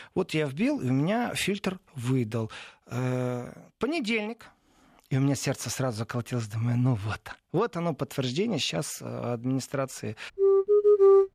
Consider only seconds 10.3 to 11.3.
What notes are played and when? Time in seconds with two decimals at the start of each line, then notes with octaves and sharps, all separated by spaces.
10.38 G4
10.68 G#4
10.83 G#4
10.98 G4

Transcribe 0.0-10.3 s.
Вот я вбил, и у меня фильтр выдал. Э, понедельник, и у меня сердце сразу заколотилось, думаю, ну вот. Вот оно подтверждение сейчас э, администрации